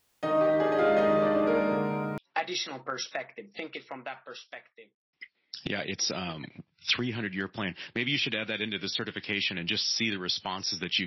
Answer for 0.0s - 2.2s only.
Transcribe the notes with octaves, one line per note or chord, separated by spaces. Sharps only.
D#3 D#4 D#5
D#3 G4
D4 G#4
D#5
G#3 F4 F5
D#3 D#4 D#5
D#3
D4 D5
D4
A#3 A#4
G#3
D3
D#4